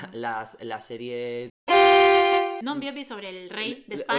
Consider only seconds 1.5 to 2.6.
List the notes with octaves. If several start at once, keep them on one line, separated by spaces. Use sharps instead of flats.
F4 G4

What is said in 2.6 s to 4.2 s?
No, un biopic sobre el rey de España.